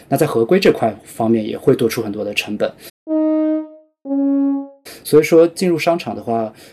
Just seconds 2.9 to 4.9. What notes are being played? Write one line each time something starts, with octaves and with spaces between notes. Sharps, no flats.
D#4
C#4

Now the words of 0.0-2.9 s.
那在合规这块方面也会多出很多的成本。